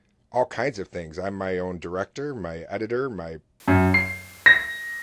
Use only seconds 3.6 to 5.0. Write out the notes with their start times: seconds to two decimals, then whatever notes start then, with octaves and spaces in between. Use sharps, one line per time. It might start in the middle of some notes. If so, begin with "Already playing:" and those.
3.68 F#2
3.94 C7
4.46 A#6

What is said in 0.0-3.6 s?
all kinds of things. I'm my own director, my editor, my